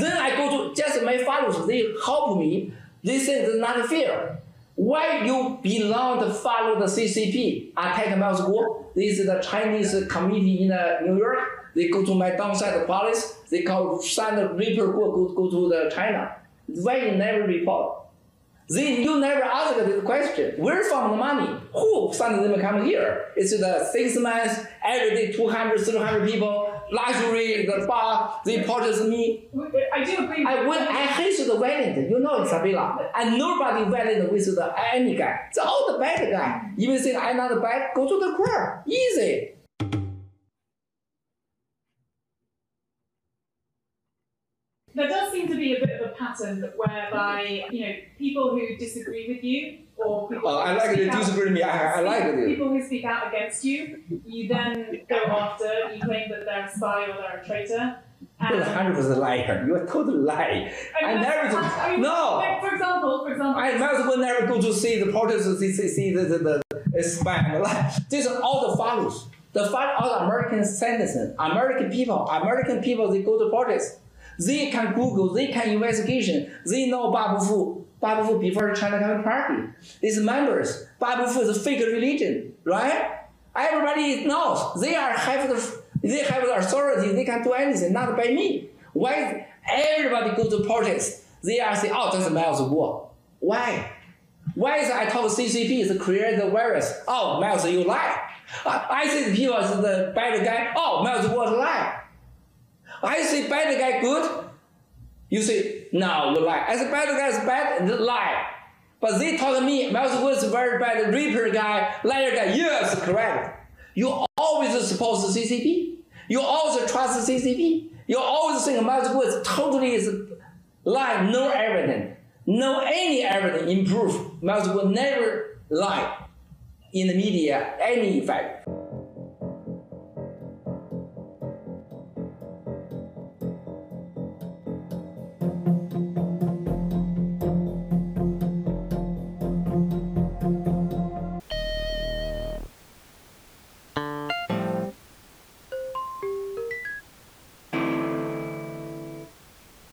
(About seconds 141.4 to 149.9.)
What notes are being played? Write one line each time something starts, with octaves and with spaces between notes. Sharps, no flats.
D#1 D#5
D3
F5
A2 F3 G3 C4
C5
C6
G4
A#4
B6
G#6
D3 E3 A3 C4 D#4 E4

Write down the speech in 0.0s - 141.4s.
Then I go to just my followers. They help me. They say it's not fair. Why you belong to follow the CCP? Attack Miles Guo. This is the Chinese committee in uh, New York. They go to my downside police. They call send the Reaper Guo go, go to the China. Why you never report? Then you never ask this question. Where from the money? Who sent them come here? It's the six months, every day 200, 300 people, luxury, the bar, they purchase me. I do agree. I when I hate the violent, you know Isabella, and nobody violent with the any guy. It's all the bad guy. Even think I'm not bad, go to the court. Easy. Pattern whereby, you know, people who disagree with you or people Oh, I who like out- disagree me. I, I like it. People who speak out against you, you then go after, you claim that they're a spy or they're a traitor. You're a hundred percent liar. You're a total lie. I never. I mean, no. like, for example, for example, I might as well never go to see the protests, see, see, see the, the, the, the spam. These are all the follows. The follow, all American citizens, American people, American people, they go to protests. They can Google, they can investigation. They know Babu Fu. Babu Fu before China Communist Party. These members, Babu Fu is a fake religion, right? Everybody knows. They are have the, they have the authority. They can do anything, not by me. Why everybody go to protest? They are saying, oh, a Miles War. Why? Why is I told CCP is create the virus? Oh, Miles, you lie. I, I say people is the bad guy. Oh, Miles was lie. I say bad guy good. You say no, you lie. I say bad guy is bad, lie. But they told me Miles was very bad, reaper guy, liar guy. Yes, correct. You always suppose CCP. You always trust CCP. You always think Miles was totally is lie, no evidence, no any evidence improve. Miles will never lie in the media any effect.